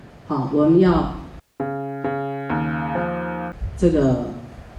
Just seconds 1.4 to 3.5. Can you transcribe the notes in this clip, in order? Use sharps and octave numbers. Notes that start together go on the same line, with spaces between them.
C#3
C#3
D#2
F3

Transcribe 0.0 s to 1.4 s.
好，我们要